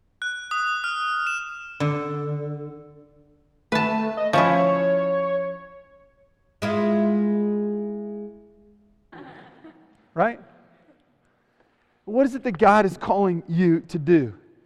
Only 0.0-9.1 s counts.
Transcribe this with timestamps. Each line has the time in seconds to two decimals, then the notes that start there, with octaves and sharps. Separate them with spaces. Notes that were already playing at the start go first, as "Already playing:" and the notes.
0.22 F#6
0.51 D#6
0.84 F6
1.27 E7
1.80 D3
3.72 A3 B4 A5
4.17 D#5
4.33 F3 C#4 E4 C#5
6.62 G#3 E4 F4